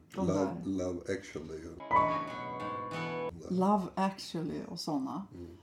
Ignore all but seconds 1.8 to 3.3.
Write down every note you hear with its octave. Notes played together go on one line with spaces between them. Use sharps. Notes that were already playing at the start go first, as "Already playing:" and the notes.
Already playing: C#3 G#3 C#4 E4
B5
E2 C#6
B2 F#3
G#2
E3 B3 E4 A4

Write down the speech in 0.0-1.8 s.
Love, love actually.